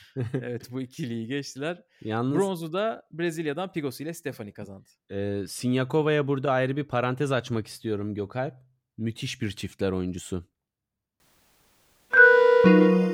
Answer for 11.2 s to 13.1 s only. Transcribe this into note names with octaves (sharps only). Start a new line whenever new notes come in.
A#4 B4 F#6 G6
F#3 D#4 F4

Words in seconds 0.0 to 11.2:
evet bu ikiliyi geçtiler. Yalnız Bronzu da Brezilya'dan Pigos ile Stefani kazandı. e, Sinyakova'ya burada ayrı bir parantez açmak istiyorum Gökalp. Müthiş bir çiftler oyuncusu.